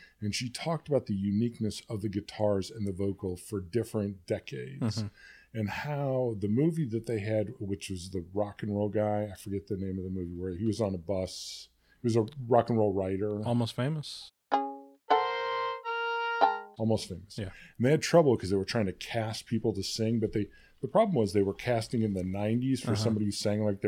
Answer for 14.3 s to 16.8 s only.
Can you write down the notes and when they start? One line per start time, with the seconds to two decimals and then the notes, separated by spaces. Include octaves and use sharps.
14.52 C#4 G#4
15.10 A4 A#4 C5 F#5 A5 C6
15.86 A#4 A#5 F6
16.41 G#3 G5 A5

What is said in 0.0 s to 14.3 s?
and she talked about the uniqueness of the guitars and the vocal for different decades, and how the movie that they had, which was the rock and roll guy, I forget the name of the movie, where he was on a bus. He was a rock and roll writer Almost famous.